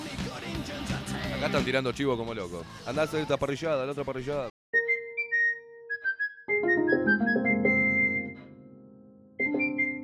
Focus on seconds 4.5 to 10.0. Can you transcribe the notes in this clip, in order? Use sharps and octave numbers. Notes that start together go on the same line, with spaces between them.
A#4 A#6
C7
D7
A#6
G#6
G6
G#6
G#4 C7
F4
A#6
D#4
G#6
C4
G#3 G6
A#3
G#6
C4
A#3 C7
G#3
C4 C7
C4 C7
D4
C4 D7
C7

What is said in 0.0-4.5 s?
Acá están tirando chivo como loco. Andá a esta parrillada, la otra parrillada.